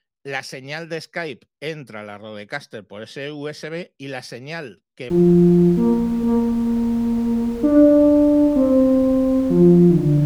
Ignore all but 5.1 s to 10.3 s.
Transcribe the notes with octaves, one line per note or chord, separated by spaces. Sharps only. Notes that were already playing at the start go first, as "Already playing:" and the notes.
Already playing: F3
A#3
A#3
D4
C4
F3
D#3
D3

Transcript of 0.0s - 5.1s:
La señal de Skype entra a la Rodecaster por ese USB y la señal que